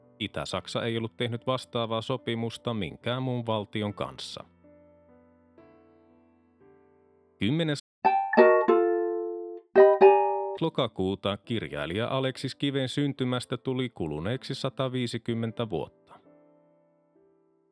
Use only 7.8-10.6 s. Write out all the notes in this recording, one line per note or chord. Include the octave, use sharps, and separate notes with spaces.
G5 A5
F#4 A#4 D#5 A5
F4 A4
G4 D#5 B5
G4 D5 G#5 A#5